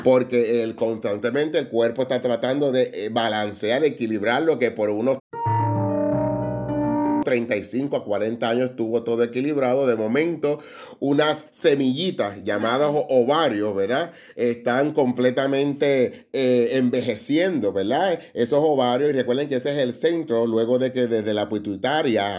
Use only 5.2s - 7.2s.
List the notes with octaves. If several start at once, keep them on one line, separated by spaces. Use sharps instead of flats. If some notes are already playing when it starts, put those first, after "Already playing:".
A#4
A2
D4
G3
D#5
B1
B4
D4
A#3
G4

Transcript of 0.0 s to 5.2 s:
porque el, constantemente el cuerpo está tratando de eh, balancear, equilibrar lo que por unos